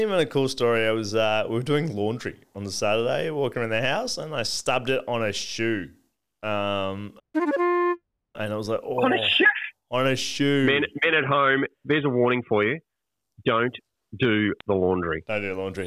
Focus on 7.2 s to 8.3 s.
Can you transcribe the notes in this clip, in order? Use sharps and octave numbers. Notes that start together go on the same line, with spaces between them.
D#4
F4
D4
C#5
F4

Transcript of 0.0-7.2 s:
even a cool story. I was uh, we were doing laundry on the Saturday, walking around the house, and I stubbed it on a shoe. Um,